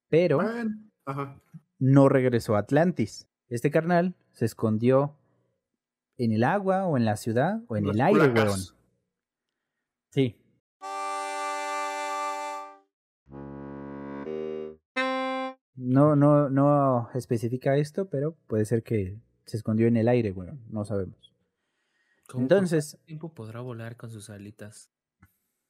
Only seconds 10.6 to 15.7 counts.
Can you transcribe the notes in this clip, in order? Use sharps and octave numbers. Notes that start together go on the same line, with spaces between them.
D4 G4
C#2
D#2
C4